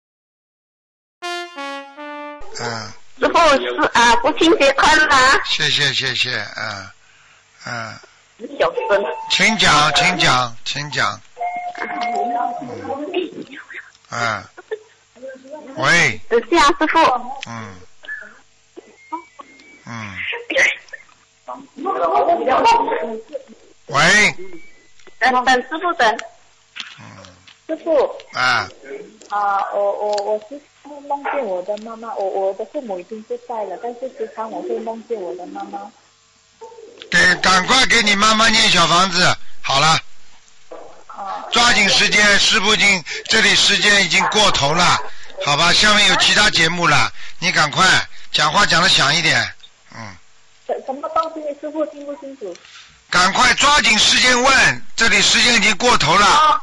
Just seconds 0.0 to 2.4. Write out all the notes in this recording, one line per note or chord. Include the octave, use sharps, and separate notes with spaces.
F4
C#4
D4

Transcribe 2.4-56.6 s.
嗯，师傅是啊，父亲节快乐啊！谢谢谢谢，嗯嗯。小声。请讲，请讲，请讲。嗯。喂。等下，师傅。嗯。嗯。喂。等等，师傅等。嗯。师傅。啊。啊，我我我时常梦见我的妈妈，我我的父母已经不在了，但是时常我会梦见我的妈妈。给，赶快给你妈妈念小房子，好了。啊。抓紧时间，师傅已经这里时间已经过头了，好吧？下面有其他节目了，你赶快讲话讲的响一点，嗯。什什么东西？师傅听不清楚。赶快抓紧时间问，这里时间已经过头了。